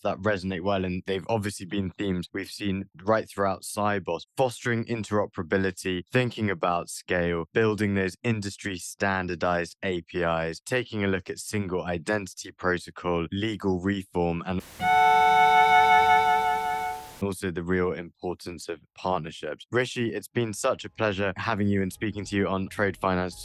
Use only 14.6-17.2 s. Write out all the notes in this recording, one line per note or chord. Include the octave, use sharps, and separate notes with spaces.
A4 F#5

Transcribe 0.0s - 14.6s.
that resonate well. And they've obviously been themes we've seen right throughout Sibos fostering interoperability, thinking about scale, building those industry standardized APIs, taking a look at single identity protocol, legal reform, and